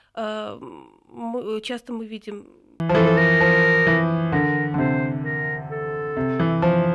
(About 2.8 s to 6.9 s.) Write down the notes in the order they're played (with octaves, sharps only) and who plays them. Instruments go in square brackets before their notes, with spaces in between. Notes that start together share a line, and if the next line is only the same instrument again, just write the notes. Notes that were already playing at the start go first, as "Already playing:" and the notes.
Already playing: [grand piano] E3
F3
[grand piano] E3 [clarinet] A4
[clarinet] A4
A#4
[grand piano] F3
E3
[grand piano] D3 [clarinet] A#4
[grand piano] D3
[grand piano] C3 [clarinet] C5
[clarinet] A#4
A4
[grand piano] C3
E3
F3